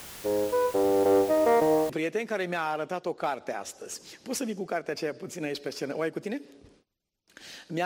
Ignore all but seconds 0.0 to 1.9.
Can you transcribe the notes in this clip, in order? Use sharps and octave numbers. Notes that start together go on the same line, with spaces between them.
G#2
B4
G2
G2
D#4
A#3
D#3